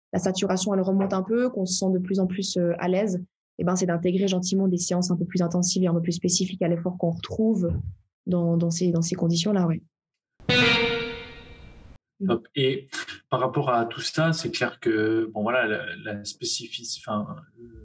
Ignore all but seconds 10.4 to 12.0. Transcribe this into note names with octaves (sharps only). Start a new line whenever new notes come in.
B3
A#3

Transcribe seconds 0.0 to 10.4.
la saturation elle remonte un peu, qu'on se sent de plus en plus euh, à l'aise, eh ben, c'est d'intégrer gentiment des séances un peu plus intensives et un peu plus spécifiques à l'effort qu'on retrouve dans, ces, dans ces conditions-là. Ouais.